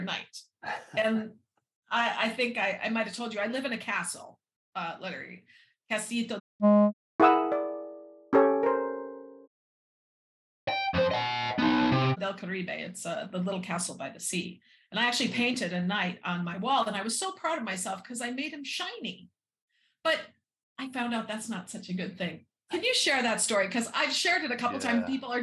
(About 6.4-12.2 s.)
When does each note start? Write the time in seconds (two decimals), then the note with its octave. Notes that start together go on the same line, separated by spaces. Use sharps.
6.62 G#3
7.20 E4 G#4 A#4 F#5 D#6 E6
7.52 D5
8.33 C#4 G4 A4 C#5
8.63 A#4 C5
10.69 G5
10.94 F2 C5
11.11 D#5 F#5
11.59 B3 D#4
11.92 C3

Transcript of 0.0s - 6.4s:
knight. And I, I think I, I might have told you I live in a castle, uh, literally, Castillo